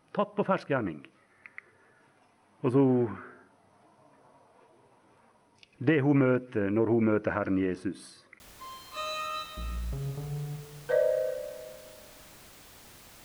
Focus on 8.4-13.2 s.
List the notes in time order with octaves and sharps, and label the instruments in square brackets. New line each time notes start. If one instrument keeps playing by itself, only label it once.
[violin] C6
D#5 E6
[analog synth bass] A#1
C#3
D3
[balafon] B4 C5 D5 D#5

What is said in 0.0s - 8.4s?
Tatt på fersk gjerning. Og så Det hun møter når hun møter Herren Jesus,